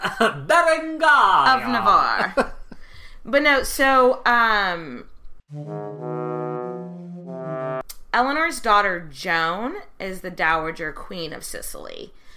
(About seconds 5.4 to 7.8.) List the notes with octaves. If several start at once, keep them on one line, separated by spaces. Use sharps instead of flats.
D3
G#2 D#3
D3
B2 D#3
F3
C3 F3
D#3
D3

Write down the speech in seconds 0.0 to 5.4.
Berengaria of Navarre. but no, so um,